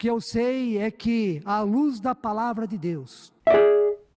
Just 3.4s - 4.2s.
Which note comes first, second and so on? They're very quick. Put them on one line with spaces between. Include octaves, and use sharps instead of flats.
E5 D5 G#4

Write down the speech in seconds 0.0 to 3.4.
que eu sei é que, à luz da palavra de Deus,